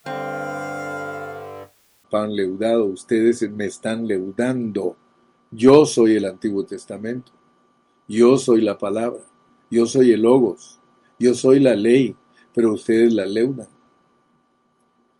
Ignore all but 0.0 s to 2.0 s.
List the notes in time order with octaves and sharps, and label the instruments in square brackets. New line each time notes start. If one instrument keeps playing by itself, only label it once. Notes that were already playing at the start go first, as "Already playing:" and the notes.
[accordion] G2 D3 [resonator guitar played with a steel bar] C4 [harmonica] F5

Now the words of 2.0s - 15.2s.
pan leudado. Ustedes me están leudando. Yo soy el Antiguo Testamento. Yo soy la palabra. Yo soy el Logos. Yo soy la ley, pero ustedes la leudan.